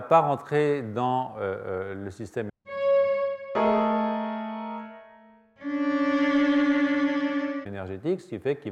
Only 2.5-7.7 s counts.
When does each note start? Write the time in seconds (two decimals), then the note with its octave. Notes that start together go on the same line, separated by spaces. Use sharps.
2.69 C#5
3.55 A3 G#4 A#4 D#5
5.61 C#4 D4